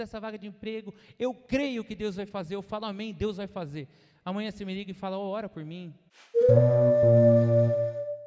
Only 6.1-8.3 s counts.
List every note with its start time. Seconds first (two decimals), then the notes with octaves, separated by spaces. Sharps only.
6.35 A#4
6.42 B4
6.49 A#2 C#5
6.56 B2 D5
7.03 A#2